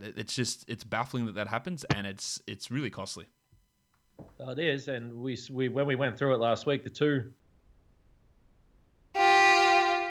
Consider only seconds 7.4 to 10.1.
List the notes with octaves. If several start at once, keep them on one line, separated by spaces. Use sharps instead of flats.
F4 G4